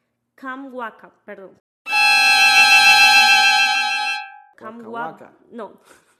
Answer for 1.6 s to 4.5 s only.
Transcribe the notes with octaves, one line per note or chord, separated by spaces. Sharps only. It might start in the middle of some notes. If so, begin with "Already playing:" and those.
G5 G#5 E6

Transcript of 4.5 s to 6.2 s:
Kamwa, Waka Waka. no.